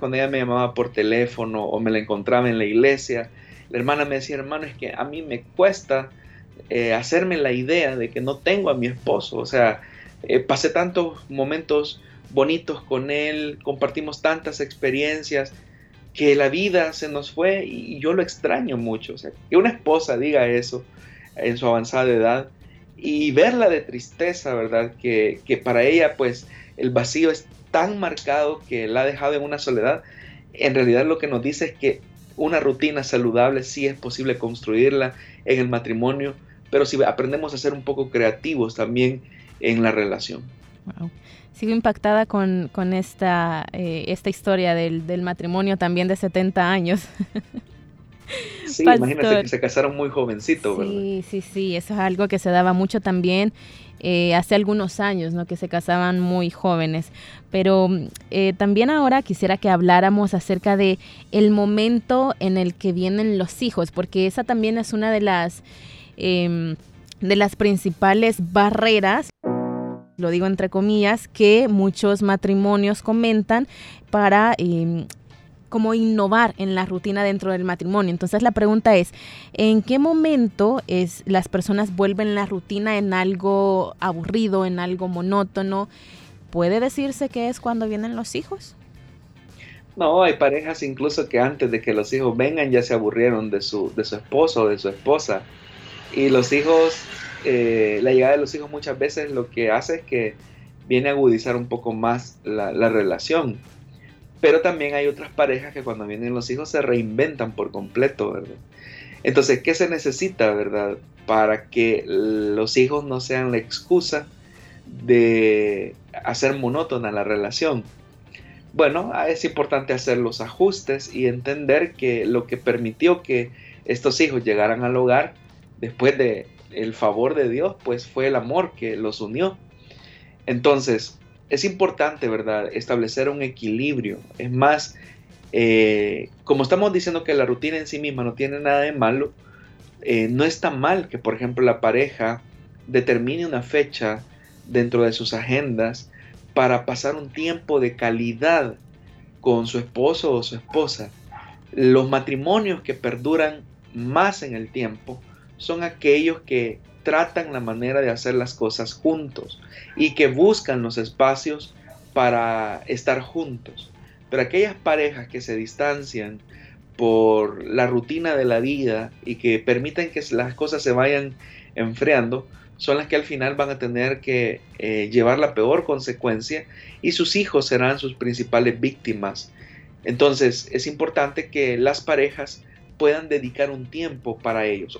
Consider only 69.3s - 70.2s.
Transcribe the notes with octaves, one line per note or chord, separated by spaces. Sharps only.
B2 F#3 B3 D#4